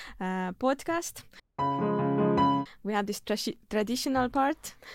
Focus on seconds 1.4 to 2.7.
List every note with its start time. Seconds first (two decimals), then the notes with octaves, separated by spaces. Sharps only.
1.58 C#3 B5
1.78 F3 G#3
1.99 C#3
2.18 F3 G#3
2.37 C#3 B5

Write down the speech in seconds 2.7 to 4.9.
We have this tra traditional part.